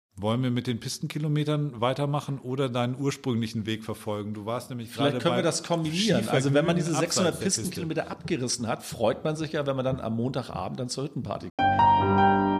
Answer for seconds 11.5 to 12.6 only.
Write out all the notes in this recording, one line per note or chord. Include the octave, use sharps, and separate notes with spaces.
G1 G5
A#5
G2 G3
G5